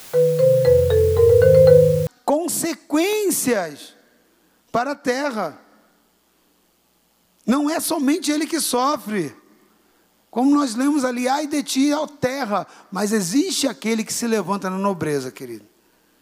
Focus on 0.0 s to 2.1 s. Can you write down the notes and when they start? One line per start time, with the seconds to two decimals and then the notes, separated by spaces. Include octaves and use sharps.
0.14 D#3 B4
0.39 C3 C5
0.65 F2 B4
0.90 F2 A4
1.17 G#2 A#4
1.29 B4
1.42 D#3 C5
1.55 C5
1.67 D#3 B4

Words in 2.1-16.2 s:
consequências para a terra. Não é somente ele que sofre. Como nós lemos ali, ai de ti, ó terra. Mas existe aquele que se levanta na nobreza, querido.